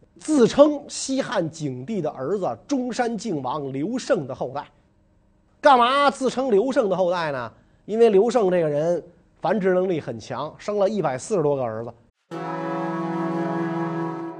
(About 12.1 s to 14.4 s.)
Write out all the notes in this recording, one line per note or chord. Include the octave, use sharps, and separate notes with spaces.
C#3 E3 F#3 E4